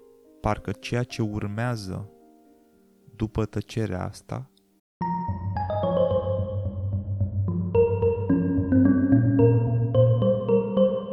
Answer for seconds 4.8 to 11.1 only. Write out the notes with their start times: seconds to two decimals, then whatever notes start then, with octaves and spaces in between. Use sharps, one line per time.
5.01 F3 A#5
5.28 G2
5.56 G2 G#5
5.70 D#5
5.83 F3 C#5
5.97 C5
6.11 G2 C5
6.39 G2
6.65 G2
6.93 G2
7.21 G2
7.48 F3
7.75 G2 A#4
8.02 G2 A#4
8.30 F3 C#4
8.58 G2
8.72 C4
8.85 G3 C#4
9.12 A#2 C#4
9.39 A#2 A#4
9.67 A#2
9.95 A#2 C5
10.22 G3 C5
10.49 G3 A#4
10.77 G3 C5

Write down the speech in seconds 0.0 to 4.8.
parcă ceea ce urmează după tăcerea asta